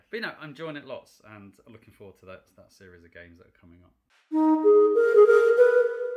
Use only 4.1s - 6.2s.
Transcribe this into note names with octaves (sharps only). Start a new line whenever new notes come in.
D#4
G#4
A#4
G#4
A#4
B4